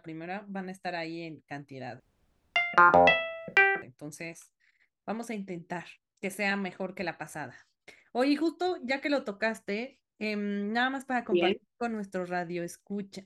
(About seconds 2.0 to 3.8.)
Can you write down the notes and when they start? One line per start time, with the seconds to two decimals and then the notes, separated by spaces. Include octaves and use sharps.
2.56 F5
2.78 F3
2.94 F2
3.07 E5
3.57 G4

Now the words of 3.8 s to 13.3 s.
Entonces, vamos a intentar que sea mejor que la pasada. Oye, justo ya que lo tocaste, em, nada más para compartir con nuestro radio escucha,